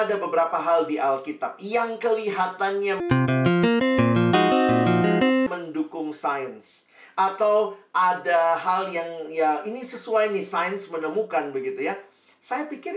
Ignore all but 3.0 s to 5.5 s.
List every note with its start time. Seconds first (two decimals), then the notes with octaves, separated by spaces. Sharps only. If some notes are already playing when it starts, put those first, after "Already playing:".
Already playing: F4
3.11 C3
3.28 C3
3.46 F3
3.63 A#3
3.81 C4
3.99 A#2
4.16 F3
4.33 G#3 D#4 F#4
4.52 C4
4.69 A#2
4.87 F3
5.04 G#3
5.21 C4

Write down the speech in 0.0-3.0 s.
ada beberapa hal di Alkitab yang kelihatannya